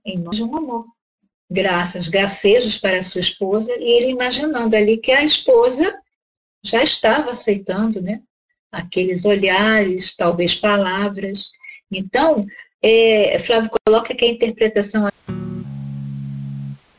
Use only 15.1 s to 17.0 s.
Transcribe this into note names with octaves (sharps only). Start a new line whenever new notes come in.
D#2 A#2 F#3
C#2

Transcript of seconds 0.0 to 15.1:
Em nome de um amor. Graças, gracejos para a sua esposa, e ele imaginando ali que a esposa já estava aceitando, né? Aqueles olhares, talvez palavras. Então, é, Flávio coloca que a interpretação